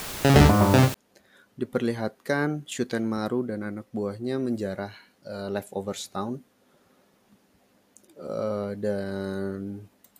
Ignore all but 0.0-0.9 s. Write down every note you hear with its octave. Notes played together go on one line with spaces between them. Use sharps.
C#3
D2 G2 D3
G#2
G2
C3